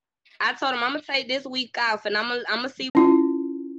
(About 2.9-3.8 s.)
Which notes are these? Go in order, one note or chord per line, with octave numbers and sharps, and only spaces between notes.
C#4 E4 F4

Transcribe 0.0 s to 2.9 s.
I told him I'm gonna take this week off and I'm gonna I'm gonna see